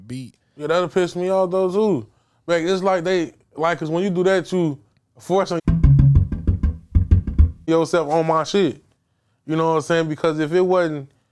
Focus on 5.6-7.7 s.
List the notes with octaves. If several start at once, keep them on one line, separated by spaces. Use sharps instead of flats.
E3
C#3
C#3
F#2
E2
F#2
E2
F#2
F#2
E2
E2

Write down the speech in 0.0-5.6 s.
beat, Yeah, that'll piss me off though too. Like, it's like they like, cause when you do that, you forcing